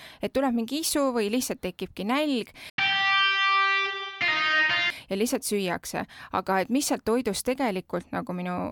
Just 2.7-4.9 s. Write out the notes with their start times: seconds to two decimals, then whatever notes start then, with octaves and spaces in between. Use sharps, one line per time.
2.79 G4
4.22 F4
4.28 D#4
4.70 F4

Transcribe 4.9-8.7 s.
ja lihtsalt süüakse. aga et mis sealt toidust tegelikult nagu minu